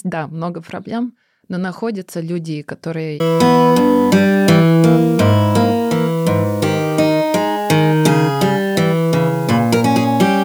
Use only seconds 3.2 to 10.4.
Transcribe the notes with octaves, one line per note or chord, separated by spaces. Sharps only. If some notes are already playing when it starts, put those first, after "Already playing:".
Already playing: E3 E4
B3
G2
G3
E3
A#3
G#2 E4
A#3
E3
G#2
D#3 G4
D#4
G#3
D#3
C#3 G#4
G3
E3
C#3
A#2 B4
A#4
C#4
G#4
G3 G4